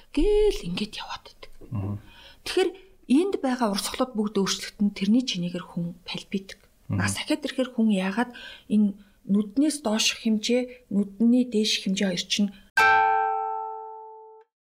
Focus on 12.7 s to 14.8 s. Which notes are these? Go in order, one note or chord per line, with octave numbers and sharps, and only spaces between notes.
A4 G5 A5 G6